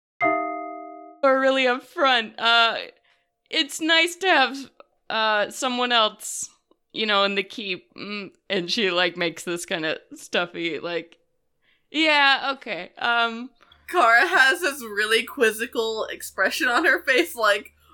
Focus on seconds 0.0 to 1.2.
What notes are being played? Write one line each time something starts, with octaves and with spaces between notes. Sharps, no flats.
D#4 G4 E5 F5 D#6 C7